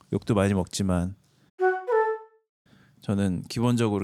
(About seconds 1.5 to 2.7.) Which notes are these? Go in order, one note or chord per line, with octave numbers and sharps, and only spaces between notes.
F#4
B4
A4